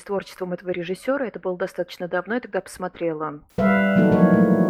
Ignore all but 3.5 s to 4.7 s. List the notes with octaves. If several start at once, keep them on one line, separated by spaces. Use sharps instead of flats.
G3 B4 E5 F5
E3 F#3 A#3 D#4 F#4 A4
F3 F#3 E4 A#4 C#5
A3